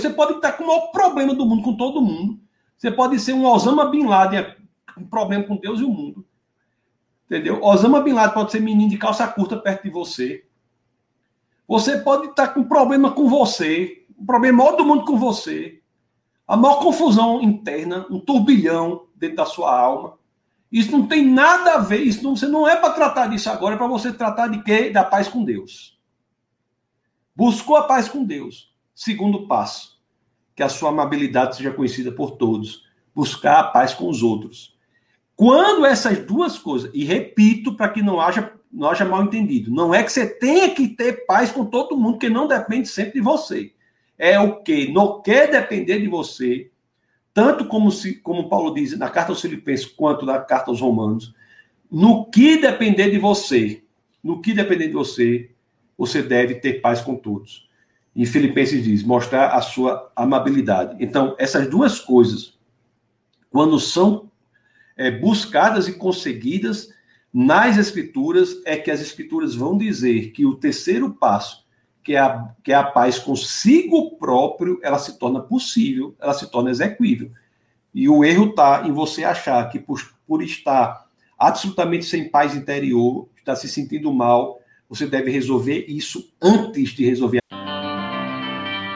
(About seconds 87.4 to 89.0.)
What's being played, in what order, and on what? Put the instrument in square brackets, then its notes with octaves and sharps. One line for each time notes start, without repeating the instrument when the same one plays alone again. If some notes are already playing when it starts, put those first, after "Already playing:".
[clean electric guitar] G2 C4
D3 D4
G2 D4
C2 F4
C3 G4
C2 G4
G3 A4
G2
G4
G3